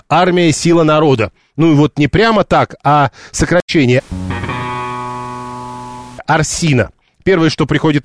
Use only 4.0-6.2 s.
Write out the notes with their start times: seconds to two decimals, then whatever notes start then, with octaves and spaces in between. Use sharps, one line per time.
4.11 F#2
4.30 A#2
4.43 A#2
4.48 B2